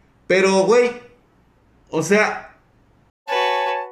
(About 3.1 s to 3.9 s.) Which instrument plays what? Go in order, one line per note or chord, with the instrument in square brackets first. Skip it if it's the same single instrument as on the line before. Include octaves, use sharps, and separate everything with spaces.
[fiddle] F#4 B4 [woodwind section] C#5 G#5 A5